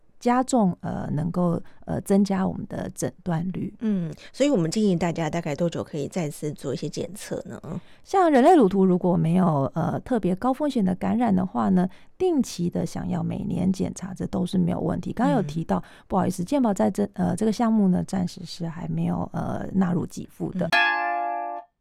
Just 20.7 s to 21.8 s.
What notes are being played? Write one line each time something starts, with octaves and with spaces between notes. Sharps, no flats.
D4 F4 G#5 A5